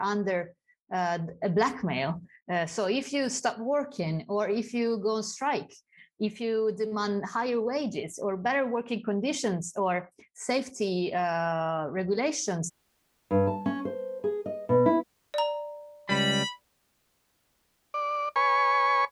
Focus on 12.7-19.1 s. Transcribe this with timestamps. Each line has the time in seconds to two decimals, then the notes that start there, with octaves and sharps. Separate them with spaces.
13.31 G2
13.47 A5
13.66 C#4
13.85 C5
14.24 G#4
14.46 D#5
14.69 B2
14.86 E4
15.34 D5 A#5
16.09 C#2 G3 B5
17.94 D5
18.36 B4 C#5 G#5 C#6